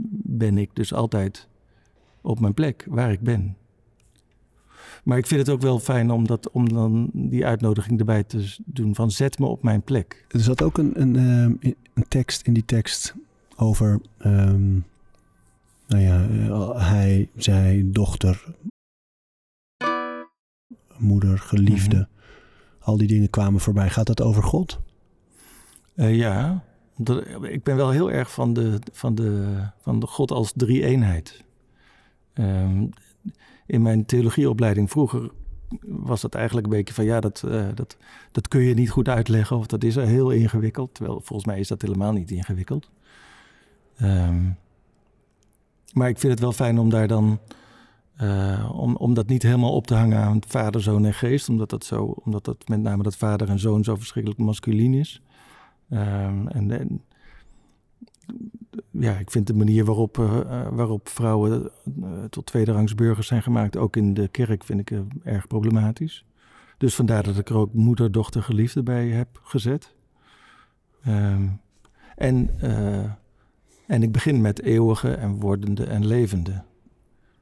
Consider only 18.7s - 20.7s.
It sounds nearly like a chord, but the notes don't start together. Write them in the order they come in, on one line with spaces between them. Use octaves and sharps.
B3 D5 E4